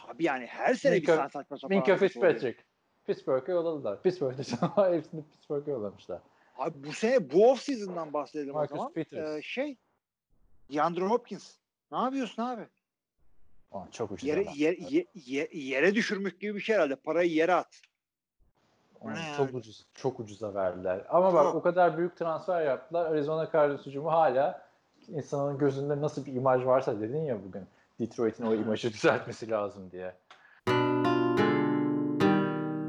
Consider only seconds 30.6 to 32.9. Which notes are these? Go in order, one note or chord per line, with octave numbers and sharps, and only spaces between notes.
B2 D4
F4
D3 G#3 A4
D#3 G3